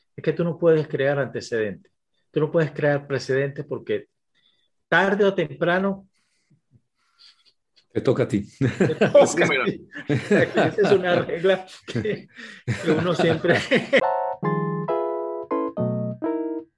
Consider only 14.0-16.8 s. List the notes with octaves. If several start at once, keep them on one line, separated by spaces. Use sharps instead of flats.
C5 C#5 E5 F#5 A5 A#5
D#3 F3 G3 G#4 C6 A6
F4 G#4 B4 E5 B5
C#4 E4 A4 B4 C6
B2 F#3 A3 D#5
D#4 E4 A#4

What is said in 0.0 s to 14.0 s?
es que tú no puedes crear antecedentes. Tú no puedes crear precedentes porque tarde o temprano te toca a ti. Esa es una regla que, que, uno siempre.